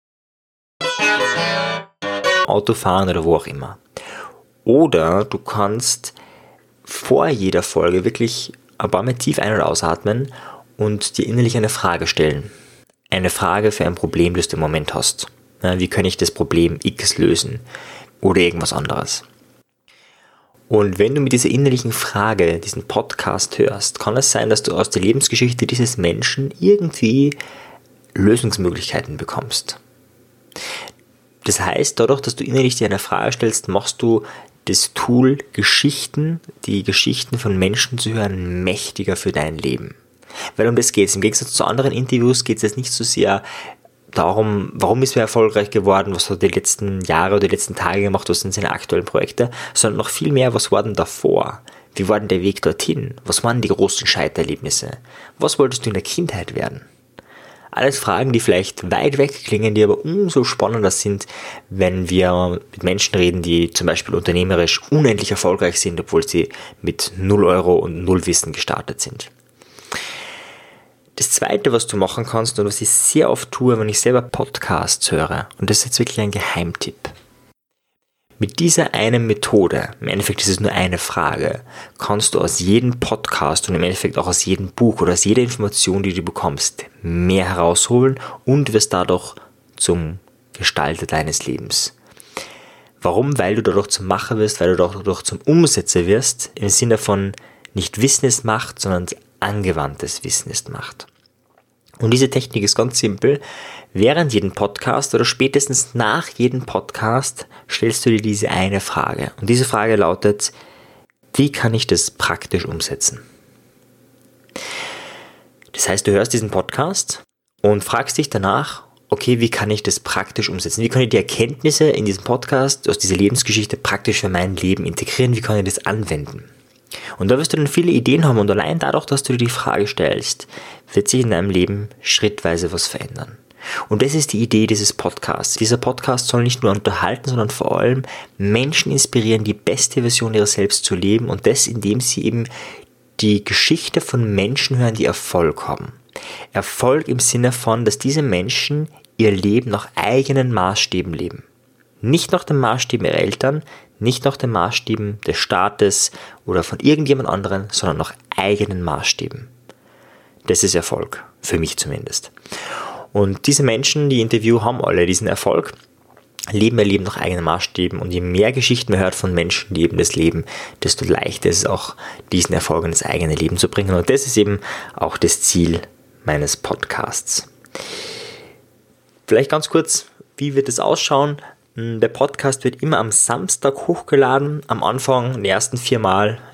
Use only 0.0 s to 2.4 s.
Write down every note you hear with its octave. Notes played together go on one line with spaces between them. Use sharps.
B4 E5
G#3 D4 E4
B2 B4
A2 E3 G3
G2
F#4 B4 C#5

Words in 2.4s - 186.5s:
Autofahren oder wo auch immer. Oder du kannst vor jeder Folge wirklich ein paar Mal tief ein- und ausatmen und dir innerlich eine Frage stellen. Eine Frage für ein Problem, das du im Moment hast. Wie kann ich das Problem X lösen? Oder irgendwas anderes. Und wenn du mit dieser innerlichen Frage diesen Podcast hörst, kann es sein, dass du aus der Lebensgeschichte dieses Menschen irgendwie Lösungsmöglichkeiten bekommst. Das heißt, dadurch, dass du innerlich dir eine Frage stellst, machst du das Tool Geschichten, die Geschichten von Menschen zu hören, mächtiger für dein Leben. Weil um das geht es. Im Gegensatz zu anderen Interviews geht es jetzt nicht so sehr darum, warum ist er erfolgreich geworden, was hat er die letzten Jahre oder die letzten Tage gemacht, was sind seine aktuellen Projekte, sondern noch viel mehr, was war denn davor? Wie war denn der Weg dorthin? Was waren die großen Scheiterlebnisse? Was wolltest du in der Kindheit werden? Alles Fragen, die vielleicht weit weg klingen, die aber umso spannender sind, wenn wir mit Menschen reden, die zum Beispiel unternehmerisch unendlich erfolgreich sind, obwohl sie mit 0 Euro und 0 Wissen gestartet sind. Das zweite, was du machen kannst und was ich sehr oft tue, wenn ich selber Podcasts höre, und das ist jetzt wirklich ein Geheimtipp. Mit dieser einen Methode, im Endeffekt ist es nur eine Frage, kannst du aus jedem Podcast und im Endeffekt auch aus jedem Buch oder aus jeder Information, die du bekommst, mehr herausholen und wirst dadurch zum Gestalter deines Lebens. Warum? Weil du dadurch zum Macher wirst, weil du dadurch zum Umsetzer wirst, im Sinne von nicht Wissen ist Macht, sondern angewandtes Wissen ist Macht. Und diese Technik ist ganz simpel. Während jedem Podcast oder spätestens nach jedem Podcast stellst du dir diese eine Frage. Und diese Frage lautet, wie kann ich das praktisch umsetzen? Das heißt, du hörst diesen Podcast und fragst dich danach, okay, wie kann ich das praktisch umsetzen? Wie kann ich die Erkenntnisse in diesem Podcast, aus dieser Lebensgeschichte praktisch für mein Leben integrieren? Wie kann ich das anwenden? Und da wirst du dann viele Ideen haben und allein dadurch, dass du dir die Frage stellst, wird sich in deinem Leben schrittweise was verändern. Und das ist die Idee dieses Podcasts. Dieser Podcast soll nicht nur unterhalten, sondern vor allem Menschen inspirieren, die beste Version ihrer selbst zu leben und das, indem sie eben die Geschichte von Menschen hören, die Erfolg haben. Erfolg im Sinne von, dass diese Menschen ihr Leben nach eigenen Maßstäben leben. Nicht nach den Maßstäben ihrer Eltern, nicht nach den Maßstäben des Staates oder von irgendjemand anderen, sondern nach eigenen Maßstäben. Das ist Erfolg, für mich zumindest. Und diese Menschen, die Interview, haben alle diesen Erfolg, leben ihr Leben nach eigenen Maßstäben und je mehr Geschichten man hört von Menschen, die eben das Leben, desto leichter ist es auch, diesen Erfolg in das eigene Leben zu bringen. Und das ist eben auch das Ziel meines Podcasts. Vielleicht ganz kurz, wie wird es ausschauen? Hm, der Podcast wird immer am Samstag hochgeladen, am Anfang die ersten vier Mal